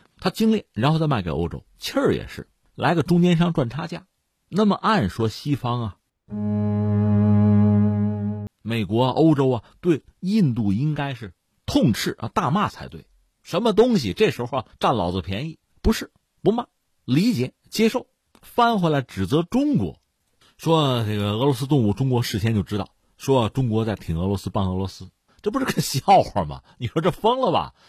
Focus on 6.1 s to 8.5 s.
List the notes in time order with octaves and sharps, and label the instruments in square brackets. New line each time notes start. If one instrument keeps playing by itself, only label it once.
[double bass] G#2 G#3